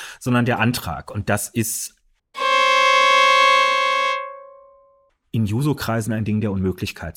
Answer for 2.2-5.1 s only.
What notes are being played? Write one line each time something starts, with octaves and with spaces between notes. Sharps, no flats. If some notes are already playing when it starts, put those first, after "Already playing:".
C5 C#5